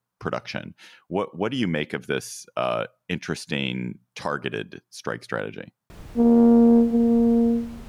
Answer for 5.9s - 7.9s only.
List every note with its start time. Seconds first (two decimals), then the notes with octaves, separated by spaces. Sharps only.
6.17 A#3
6.91 A#3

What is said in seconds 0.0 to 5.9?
production. What what do you make of this uh, interesting targeted strike strategy?